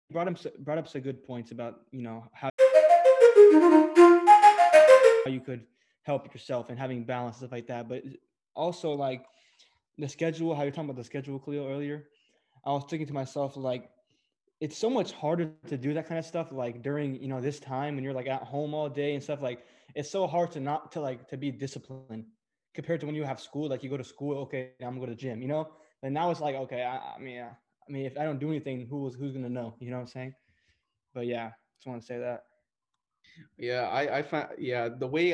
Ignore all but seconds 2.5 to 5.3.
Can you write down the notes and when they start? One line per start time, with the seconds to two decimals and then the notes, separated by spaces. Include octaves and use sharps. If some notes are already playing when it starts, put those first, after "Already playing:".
2.59 C5
2.74 D#5
2.89 F5
3.05 C5
3.21 A#4
3.35 G#4
3.51 D#4
3.61 F4
3.70 D#4
3.96 F4
4.27 G#5
4.43 G#5
4.58 F5
4.73 D#5
4.88 C5
5.04 A#4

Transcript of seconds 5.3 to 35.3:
you could help yourself and having balance stuff like that. But also like the schedule, how you're talking about the schedule, Khalil earlier. I was thinking to myself like it's so much harder to do that kind of stuff like during you know this time when you're like at home all day and stuff like it's so hard to not to like to be disciplined compared to when you have school like you go to school okay i'm gonna go to the gym you know and now it's like okay i, I mean i mean if i don't do anything who's who's gonna know you know what i'm saying but yeah just want to say that yeah i i find yeah the way